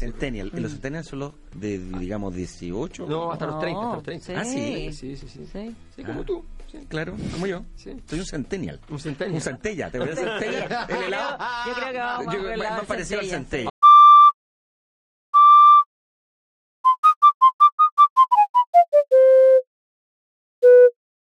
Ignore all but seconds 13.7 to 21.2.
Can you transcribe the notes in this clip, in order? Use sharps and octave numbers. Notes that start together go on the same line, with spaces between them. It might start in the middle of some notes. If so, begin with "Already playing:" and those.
D6
D6
C6
D#6
D6
C6
D6
D#6
D6
C6
B5
G#5
B5
F5
D5
C5
B4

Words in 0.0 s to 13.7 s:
Centennial. ¿Y los centennials son los de, digamos, 18? No, hasta los No, 30, hasta los 30. Ah, sí. Sí, sí, sí. Sí. Sí, como Ah. tú. Sí. Claro, como yo. Sí. Soy un centennial. Un centennial. Un centella, ¿te acuerdas de centella? El helado. Yo creo que vamos Yo- el más parecido al centella.